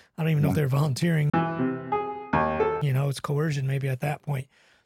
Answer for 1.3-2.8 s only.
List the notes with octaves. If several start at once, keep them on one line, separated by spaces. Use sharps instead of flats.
E3
C3
G#4
D#2
A4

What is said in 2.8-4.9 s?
You know, it's coercion maybe at that point.